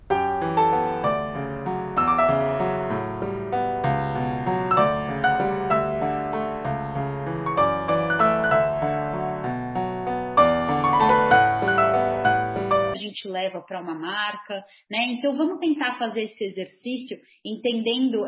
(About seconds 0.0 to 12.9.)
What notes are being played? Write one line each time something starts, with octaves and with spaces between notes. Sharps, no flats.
F#2 G4 G5
E3
A4 A5
B3
D2 D5 D6
C#3
F#3
E2 E6
D6
E5 E6
C#3
F#3
A2
G3
B3
C#2
B2
F#3
E6
D2 D5 D6
C#3
F#5 F#6
G3
D2 E5 E6
D3
A3
C#2
C#3
E3
C#6
F#2 D5 D6
E3 D5 D6
F#6
A3 E5 E6
F#6
D2 E5 E6
D3
F#3
B2
F#3
B3
E2 D5 D6
D3
C#6
B5
A3 A5
B4 B5
A2 F#5 F#6
G3
F#6
E5 E6
B3
A2 F#5 F#6
G3
D5 D6